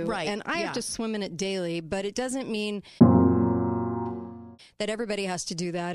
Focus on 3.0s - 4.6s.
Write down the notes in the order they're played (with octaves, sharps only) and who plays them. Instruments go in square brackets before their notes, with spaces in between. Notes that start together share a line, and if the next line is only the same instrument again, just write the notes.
[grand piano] F#2 A#2 C4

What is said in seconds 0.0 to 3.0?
Right, And I yeah. have to swim in it daily, but it doesn't mean